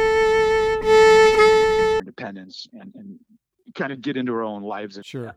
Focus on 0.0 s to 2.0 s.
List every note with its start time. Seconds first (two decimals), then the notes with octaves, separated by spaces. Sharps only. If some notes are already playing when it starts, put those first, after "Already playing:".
Already playing: A4
0.85 A4
1.39 A4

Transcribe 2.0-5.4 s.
independence and, and kind of get into our own lives in sure.